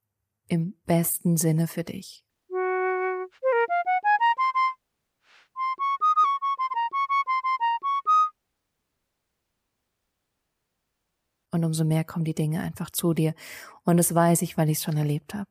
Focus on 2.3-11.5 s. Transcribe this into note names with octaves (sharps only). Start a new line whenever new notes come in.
F#4
C5
A#4
F5
F#5
G#5
A#5
C6
C6
C6
C#6
D#6
D#6
C#6
C#6
C6
C6
A#5
C#6
C#6
C6
C6
A#5
C#6
D#6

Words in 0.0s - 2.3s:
im besten Sinne für dich.